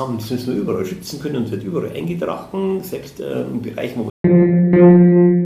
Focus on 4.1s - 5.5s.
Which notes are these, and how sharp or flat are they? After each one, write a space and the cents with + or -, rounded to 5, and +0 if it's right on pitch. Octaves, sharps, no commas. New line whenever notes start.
F3 +0
F3 +15